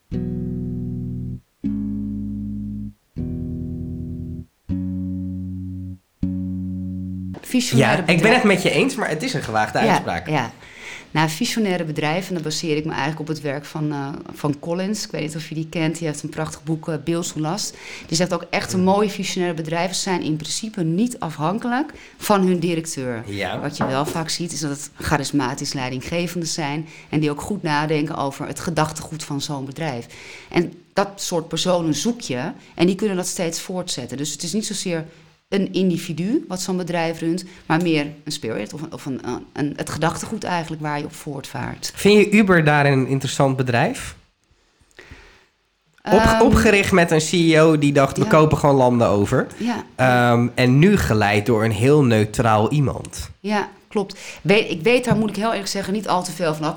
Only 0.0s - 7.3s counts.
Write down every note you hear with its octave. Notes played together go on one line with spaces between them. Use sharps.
E1 E2 B2 F#3
G#1 G#2 G#3 C#4
F#1 E2 B2
F#2 F#3 C#4
F#2 F#3 C#4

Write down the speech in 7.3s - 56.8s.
Visionaire Ja, ik ben het met je eens, maar het is een gewaagde uitspraak. Ja, ja. Nou, visionaire bedrijven, dan baseer ik me eigenlijk op het werk van, uh, van Collins. Ik weet niet of je die kent, die heeft een prachtig boek, uh, Last. Die zegt ook echt een mooie visionaire bedrijven zijn in principe niet afhankelijk van hun directeur. Ja. Wat je wel vaak ziet, is dat het charismatisch leidinggevende zijn en die ook goed nadenken over het gedachtegoed van zo'n bedrijf. En dat soort personen zoek je en die kunnen dat steeds voortzetten. Dus het is niet zozeer een individu wat zo'n bedrijf runt, maar meer een spirit of, een, of een, een, het gedachtegoed eigenlijk waar je op voortvaart. Vind je Uber daar een interessant bedrijf? Op, Ehm, opgericht met een CEO die dacht, we kopen gewoon landen over. Ja, Ehm, en nu geleid door een heel neutraal iemand. ja, klopt. Weet, ik weet daar, moet ik heel eerlijk zeggen, niet al te veel van af.